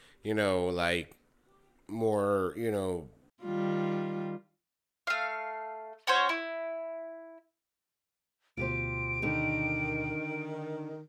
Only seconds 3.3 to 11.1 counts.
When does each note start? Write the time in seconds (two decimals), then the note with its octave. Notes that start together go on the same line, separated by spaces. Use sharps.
3.43 D#3 G3 F4
5.07 A3 F5
6.07 C#4 F#4 C5 C#5
6.29 E4
8.57 D2 B2 F4 G4 C5 D7
9.22 D3 D#3 D#4 G4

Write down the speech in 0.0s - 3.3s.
You know, like more you know